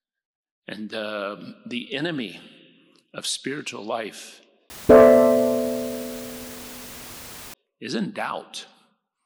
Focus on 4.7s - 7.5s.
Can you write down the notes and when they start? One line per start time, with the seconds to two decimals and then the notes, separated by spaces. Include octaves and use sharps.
4.89 B3 A4 C5 D5 E5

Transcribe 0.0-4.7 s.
And uh, the enemy of spiritual life